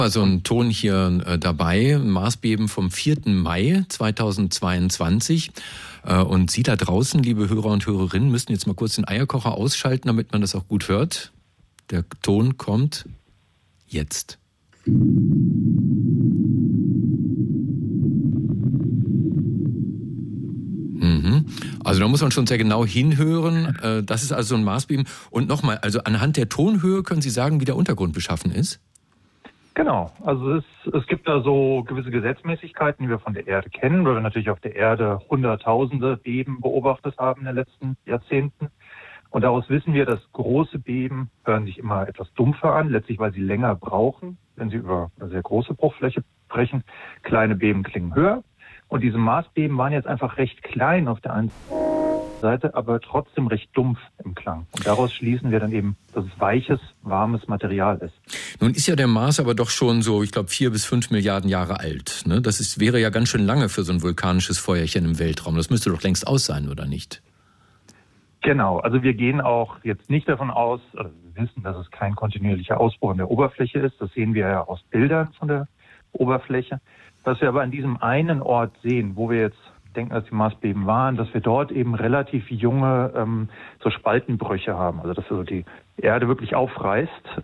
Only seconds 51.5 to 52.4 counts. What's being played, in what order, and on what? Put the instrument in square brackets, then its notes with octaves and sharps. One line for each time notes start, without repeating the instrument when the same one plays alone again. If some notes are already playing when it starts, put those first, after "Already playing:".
[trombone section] G#1 D#3 F3 C4 C#4 D#4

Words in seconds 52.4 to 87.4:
Seite, aber trotzdem recht dumpf im Klang. Und daraus schließen wir dann eben, dass es weiches, warmes Material ist. Nun ist ja der Mars aber doch schon so, ich glaube, vier bis fünf Milliarden Jahre alt. Ne? Das ist, wäre ja ganz schön lange für so ein vulkanisches Feuerchen im Weltraum. Das müsste doch längst aus sein, oder nicht? Genau, also wir gehen auch jetzt nicht davon aus, oder wir wissen, dass es kein kontinuierlicher Ausbruch an der Oberfläche ist. Das sehen wir ja aus Bildern von der Oberfläche. Was wir aber an diesem einen Ort sehen, wo wir jetzt denken, dass die Marsbeben waren, dass wir dort eben relativ junge ähm, so Spaltenbrüche haben. Also dass so die Erde wirklich aufreißt